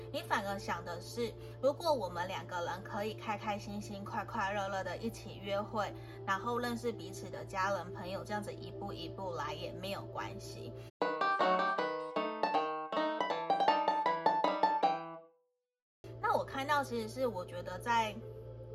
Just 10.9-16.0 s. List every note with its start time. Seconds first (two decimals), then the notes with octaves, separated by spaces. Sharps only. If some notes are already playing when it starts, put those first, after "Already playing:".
11.02 D#3 B4
11.21 G4
11.39 F#3 A3 D#4 F#4
11.59 G4
11.78 D#3 B4
12.16 A3 D#4
12.43 A5
12.54 D#3 G5
12.92 A3 D#4
13.20 B5
13.30 E3 A5
13.50 G5
13.60 G5
13.68 G3 D#4 A5
13.88 A5
14.06 E3 B5
14.26 A5
14.44 G3 D#4 B5
14.63 A5
14.83 E3 G5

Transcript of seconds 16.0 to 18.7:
那我看到其实是我觉得在。